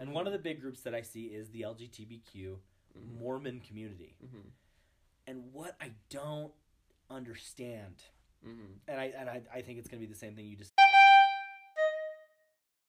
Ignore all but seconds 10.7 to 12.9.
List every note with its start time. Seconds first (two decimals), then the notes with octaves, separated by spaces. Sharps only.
10.78 G5
10.93 G5
11.77 D#5